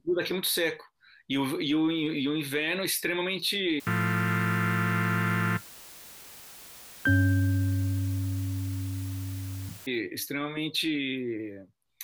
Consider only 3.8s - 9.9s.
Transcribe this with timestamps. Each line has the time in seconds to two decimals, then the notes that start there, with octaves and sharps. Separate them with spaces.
3.87 A2 F3
7.05 G2 C#4 G6